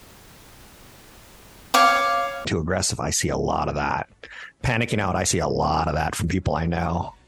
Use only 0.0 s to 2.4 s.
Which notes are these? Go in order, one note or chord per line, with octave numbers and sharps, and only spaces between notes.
C#5 F5 D6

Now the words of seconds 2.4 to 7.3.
too aggressive. I see a lot of that. Panicking out. I see a lot of that from people I know